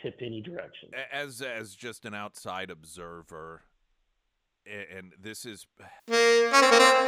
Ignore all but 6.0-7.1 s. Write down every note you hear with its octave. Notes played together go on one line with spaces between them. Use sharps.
A#3
C#4
C4
A#3
C4